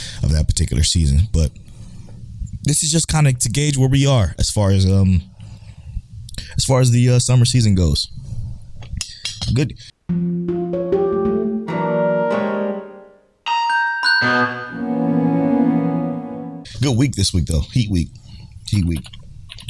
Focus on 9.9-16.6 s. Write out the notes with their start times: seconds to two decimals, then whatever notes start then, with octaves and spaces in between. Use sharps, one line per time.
10.09 F3
10.48 F4
10.73 C#5
10.92 G4
11.12 A3
11.25 A3
11.68 E3 F#3 A#3 D4 A#4
12.30 G3 G#3 C5 C#5 G5
13.48 A#5
13.70 G6
14.03 B5 F#6 G6
14.22 B2
14.72 E3 F3 A#3 B3 C#4